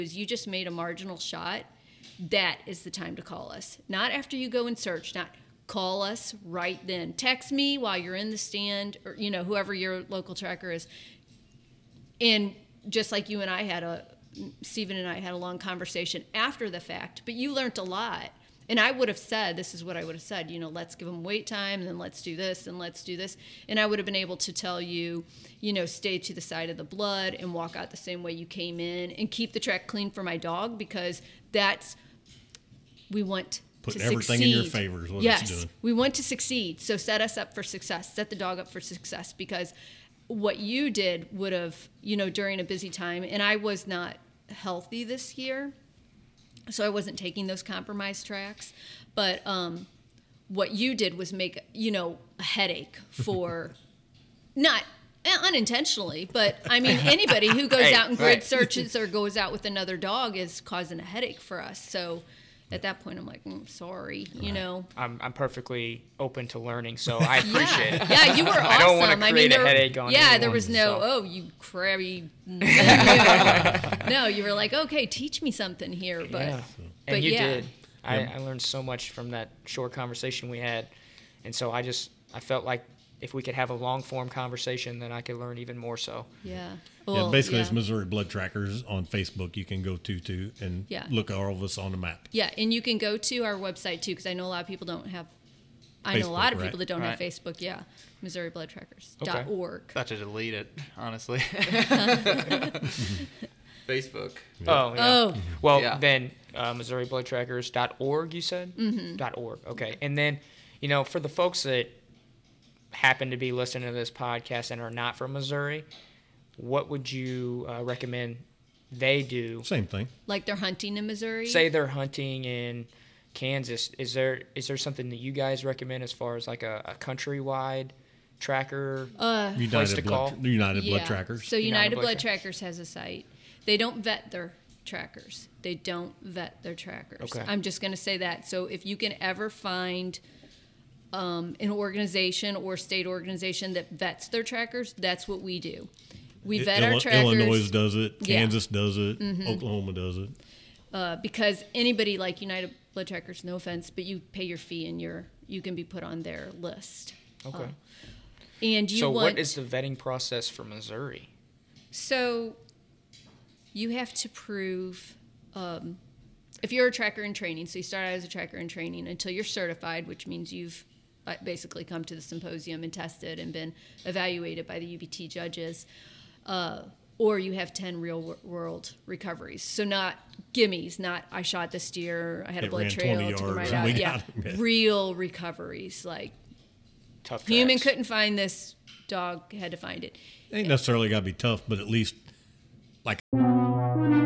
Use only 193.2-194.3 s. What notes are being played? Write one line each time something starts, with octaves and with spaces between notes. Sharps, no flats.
B2 C4
B3
B3
B2
D#4
D4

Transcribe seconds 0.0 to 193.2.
is you just made a marginal shot. That is the time to call us. Not after you go and search, not call us right then. Text me while you're in the stand or you know, whoever your local tracker is. And just like you and I had a Stephen and I had a long conversation after the fact, but you learned a lot. And I would have said, this is what I would have said, you know, let's give them wait time and then let's do this and let's do this. And I would have been able to tell you, you know, stay to the side of the blood and walk out the same way you came in and keep the track clean for my dog because that's, we want Putting everything in your succeed. favor is what it's yes, doing. we want to succeed. So set us up for success. Set the dog up for success because what you did would have, you know, during a busy time, and I was not healthy this year, so I wasn't taking those compromise tracks. But um, what you did was make, you know, a headache for not eh, unintentionally, but I mean, anybody who goes Hey, out and grid right. searches or goes out with another dog is causing a headache for us. So at that point, I'm like, mm, sorry, you know. I'm, I'm perfectly open to learning, so I appreciate yeah. it. Yeah, you were awesome. I don't wanna mean, create a headache on Yeah, there was no, so. oh, you crabby. no, you were like, okay, teach me something here. But, yeah. but and you yeah. did. I, I learned so much from that short conversation we had, and so I just I felt like if we could have a long form conversation, then I could learn even more. So yeah. yeah, basically, yeah. it's Missouri Blood Trackers on Facebook. You can go to to and Yeah. look at all of us on the map. Yeah, and you can go to our website too, because I know a lot of people don't have. I know a lot of right. people that don't have Facebook. Yeah, MissouriBloodTrackers.org. Okay. org. Thought to delete it, honestly. Facebook. oh yeah. Oh, Well, Yeah. then uh, MissouriBloodTrackers.org, you said? Mm-hmm. Dot .org. Okay. And then, you know, for the folks that happen to be listening to this podcast and are not from Missouri, what would you uh, recommend they do? Same thing. like they're hunting in Missouri. Say they're hunting in, Kansas, is there is there something that you guys recommend as far as like a, a countrywide tracker? Uh, place United to blood, call? United blood trackers. So United United, Blood Blood, Tra- Trackers has a site. They don't vet their trackers. They don't vet their trackers. Okay. I'm just going to say that. So if you can ever find um, an organization or state organization that vets their trackers, that's what we do. We vet our Illi- trackers. Illinois does it. Yeah. Mm-hmm. Kansas does it. Oklahoma does it. uh, because anybody like United Blood Trackers, no offense, but you pay your fee and you're you can be put on their list. Okay. And you so want what is the vetting process for Missouri? So you have to prove um, if you're a tracker in training. So you start out as a tracker in training until you're certified, which means you've uh, basically come to the symposium and tested and been evaluated by the UBT judges. Uh, or you have 10 real wor- world recoveries. So not gimmies, not I shot this deer, I had a blood trail, 20 took him right out. Yeah, yeah. real recoveries. Like Tough human tracks. couldn't find this, dog had to find it. Ain't necessarily got to be tough, but at least like